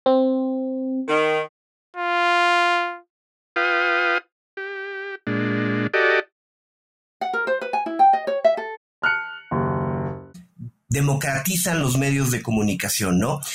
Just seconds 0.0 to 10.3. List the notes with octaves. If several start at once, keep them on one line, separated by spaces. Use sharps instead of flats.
C4
D#3
F4
F4 B4 F5 G5 D#6
G4
A#2 G#3 D4
F#4 G4 A4 D5 D#5
F#5
A#4
C5
B4
G#5
E4
G5
D#5
C#5
E5
A4
A5 F6 F#6 C#7
F#1 D#2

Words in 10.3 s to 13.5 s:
democratizan los medios de comunicación, ¿no?